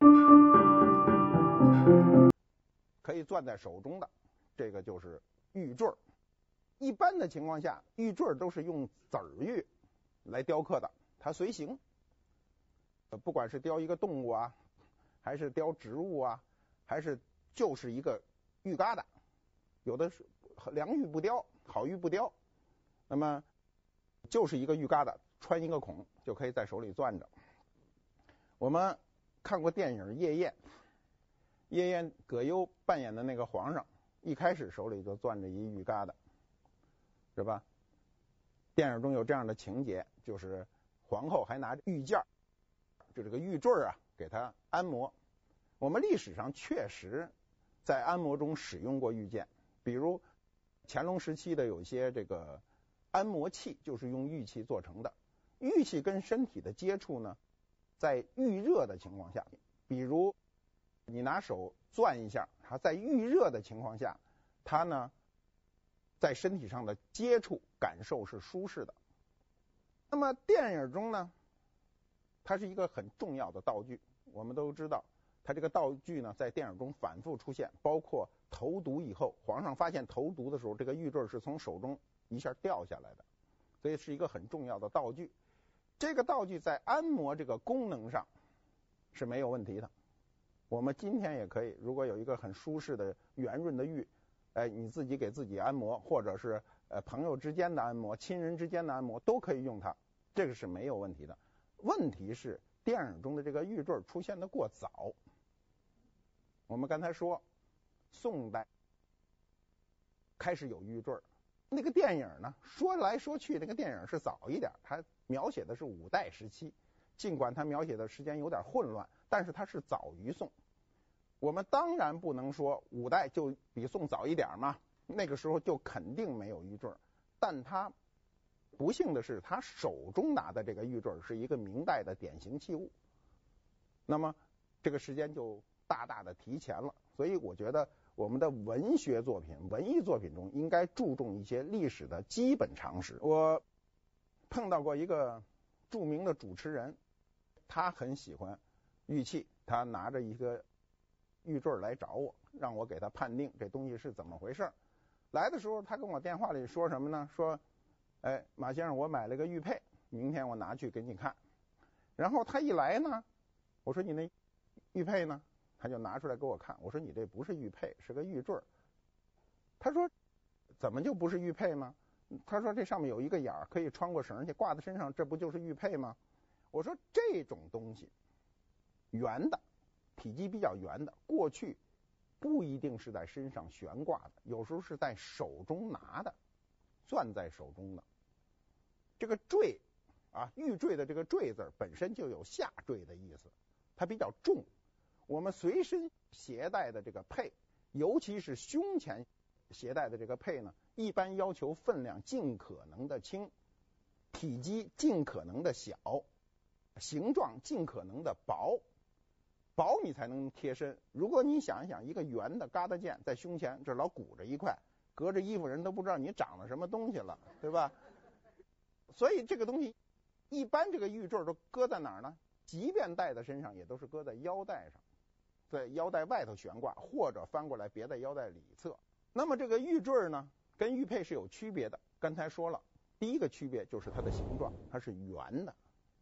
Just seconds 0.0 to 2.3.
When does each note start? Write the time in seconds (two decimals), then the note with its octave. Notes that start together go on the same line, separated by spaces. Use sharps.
0.01 D4
0.28 D4
0.54 G3
0.81 G3
1.07 G3
1.33 E3
1.60 C3
1.86 F3
2.13 C3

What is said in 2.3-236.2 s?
可以攥在手中的，这个就是玉坠儿。一般的情况下，玉坠儿都是用籽儿玉来雕刻的，它随形。不管是雕一个动物啊，还是雕植物啊，还是就是一个玉疙瘩，有的是良玉不雕，好玉不雕，那么就是一个玉疙瘩。穿一个孔就可以在手里攥着。我们看过电影《夜宴》，夜宴葛优扮演的那个皇上，一开始手里就攥着一玉疙瘩，是吧？电影中有这样的情节，就是皇后还拿着玉件，就这个玉坠啊，给他按摩。我们历史上确实在按摩中使用过玉件，比如乾隆时期的有些这个按摩器就是用玉器做成的。玉器跟身体的接触呢，在遇热的情况下，比如你拿手攥一下，它在遇热的情况下，它呢在身体上的接触感受是舒适的。那么电影中呢，它是一个很重要的道具。我们都知道，它这个道具呢在电影中反复出现，包括投毒以后，皇上发现投毒的时候，这个玉坠是从手中一下掉下来的，所以是一个很重要的道具。这个道具在按摩这个功能上是没有问题的。我们今天也可以，如果有一个很舒适的圆润的玉，哎，你自己给自己按摩，或者是呃朋友之间的按摩、亲人之间的按摩，都可以用它，这个是没有问题的。问题是电影中的这个玉坠出现的过早。我们刚才说，宋代开始有玉坠，那个电影呢，说来说去，那个电影是早一点，它。描写的是五代时期，尽管它描写的时间有点混乱，但是它是早于宋。我们当然不能说五代就比宋早一点嘛，那个时候就肯定没有玉坠。但他不幸的是，他手中拿的这个玉坠是一个明代的典型器物，那么这个时间就大大的提前了。所以我觉得我们的文学作品、文艺作品中应该注重一些历史的基本常识。我。碰到过一个著名的主持人，他很喜欢玉器，他拿着一个玉坠来找我，让我给他判定这东西是怎么回事。来的时候，他跟我电话里说什么呢？说，哎，马先生，我买了个玉佩，明天我拿去给你看。然后他一来呢，我说你那玉佩呢？他就拿出来给我看，我说你这不是玉佩，是个玉坠。他说怎么就不是玉佩吗？他说这上面有一个眼儿，可以穿过绳去挂在身上，这不就是玉佩吗？我说这种东西圆的，体积比较圆的，过去不一定是在身上悬挂的，有时候是在手中拿的，攥在手中的。这个坠啊，玉坠的这个坠字本身就有下坠的意思，它比较重。我们随身携带的这个佩，尤其是胸前携带的这个佩呢，一般要求分量尽可能的轻，体积尽可能的小，形状尽可能的薄，薄你才能贴身。如果你想一想，一个圆的疙瘩件在胸前，这老鼓着一块，隔着衣服人都不知道你长了什么东西了， 对吧？所以这个东西，一般这个玉坠都搁在哪儿呢？即便戴在身上，也都是搁在腰带上，在腰带外头悬挂，或者翻过来别在腰带里侧。那么这个玉坠呢，跟玉佩是有区别的。刚才说了，第一个区别就是它的形状，它是圆的、